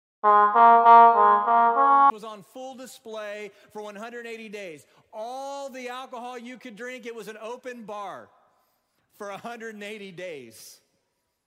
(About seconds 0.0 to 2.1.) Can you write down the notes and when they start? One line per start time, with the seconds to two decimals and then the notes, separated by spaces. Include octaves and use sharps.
0.24 G#3
0.55 A#3
0.85 A#3
1.15 G#3
1.46 A#3
1.77 C#4